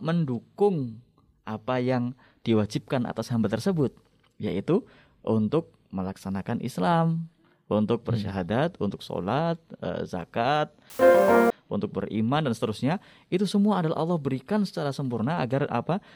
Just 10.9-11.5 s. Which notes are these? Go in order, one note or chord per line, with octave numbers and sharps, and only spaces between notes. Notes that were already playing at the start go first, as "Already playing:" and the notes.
C4 F4 C5
G3
A#3 F4 A#4